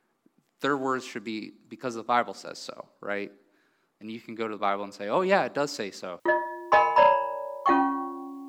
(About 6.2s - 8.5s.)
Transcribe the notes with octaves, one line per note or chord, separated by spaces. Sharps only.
F4 D#5
A#4 D#5 F#5 G#5 B5 C6
C#5 D5 A#5 B5
C#4 F4 F#5 G5 C#6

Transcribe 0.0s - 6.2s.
their words should be because the Bible says so, right? And you can go to the Bible and say, oh, yeah, it does say so.